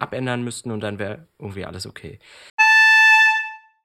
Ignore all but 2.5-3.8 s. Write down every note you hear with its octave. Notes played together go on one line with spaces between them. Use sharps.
A5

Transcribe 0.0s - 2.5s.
abändern müssten und dann wäre irgendwie alles okay.